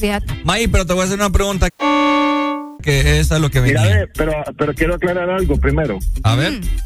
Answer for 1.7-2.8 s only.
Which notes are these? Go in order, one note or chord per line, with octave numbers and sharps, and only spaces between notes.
D4 C#5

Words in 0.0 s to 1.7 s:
fíjate. May, pero te voy a hacer una pregunta